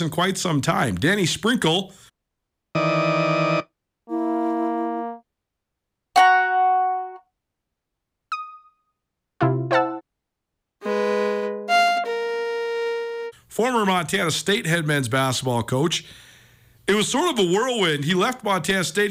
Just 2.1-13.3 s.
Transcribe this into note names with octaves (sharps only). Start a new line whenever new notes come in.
D#3 E3 D5 D#6
A#3 E4
F#4 F#5 A#5
D#6
C3 E4 F4
E4 C5 F#5 A5 E6
G#3 B4
F5
A#4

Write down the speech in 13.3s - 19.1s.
former Montana State head men's basketball coach it was sort of a whirlwind. He left Montana State.